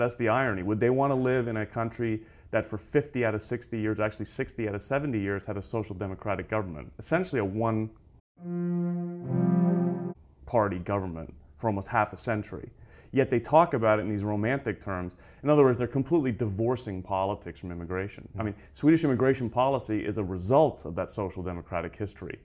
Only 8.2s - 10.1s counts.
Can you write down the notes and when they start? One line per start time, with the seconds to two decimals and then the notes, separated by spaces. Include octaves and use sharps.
8.40 F3
9.25 C3 F3 G3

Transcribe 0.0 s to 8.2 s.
That's the irony. Would they want to live in a country that for 50 out of 60 years, actually 60 out of 70 years, had a social democratic government, essentially a one